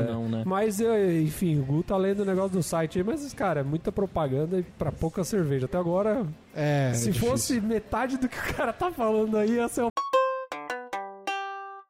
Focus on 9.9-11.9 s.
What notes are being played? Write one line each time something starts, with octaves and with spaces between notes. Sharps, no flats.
C#6
C5
D3
B3
G3
G4